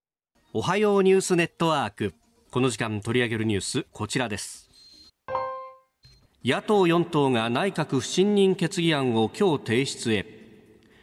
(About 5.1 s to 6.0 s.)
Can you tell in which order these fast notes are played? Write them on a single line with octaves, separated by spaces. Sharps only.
C5 G5 C6